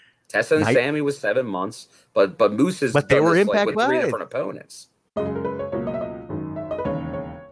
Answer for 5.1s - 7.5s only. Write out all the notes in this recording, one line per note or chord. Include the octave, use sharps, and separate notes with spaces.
F#2 C#3 G#3 D#5
G#4
A#4
B4
C#5
C#2 B2 F#3 A#3 C#5
D#5
E5
D#5
G#1 F#2 D#3
E5
D#5
B4
E1 D#2 C#3 C#5
C#5